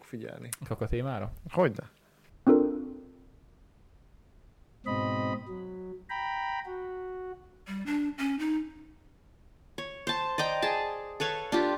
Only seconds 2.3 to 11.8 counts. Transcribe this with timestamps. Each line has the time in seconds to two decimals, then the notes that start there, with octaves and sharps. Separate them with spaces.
2.47 C4 D4 F4 A4 A#4
4.86 G#2 B2 C4 D#5 B5
5.48 F#3
6.10 G5 A#5 B5
6.65 F#4
7.67 G3
7.86 D4
8.18 C#4
8.39 D#4
9.78 C#5
10.07 C5 A5
10.38 D5 D#5 G5 A#5
10.62 G#4 A5
11.20 A4 B4 C#5 F5
11.52 D4 F4 G4